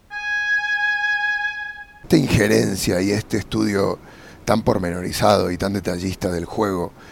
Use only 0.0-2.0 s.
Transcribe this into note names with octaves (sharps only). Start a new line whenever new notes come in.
G#5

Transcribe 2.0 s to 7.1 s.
esta injerencia y este estudio tan pormenorizado y tan detallista del juego